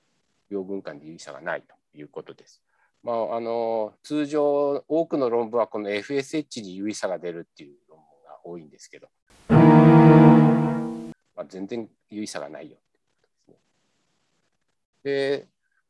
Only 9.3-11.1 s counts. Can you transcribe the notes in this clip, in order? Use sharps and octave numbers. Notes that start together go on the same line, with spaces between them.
D#3 E3 A#3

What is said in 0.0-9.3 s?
病群間で有意差がないということです。まあ、あの通常多くの論文はこの FSH に有意差が出るっていう論文が多いんですけど、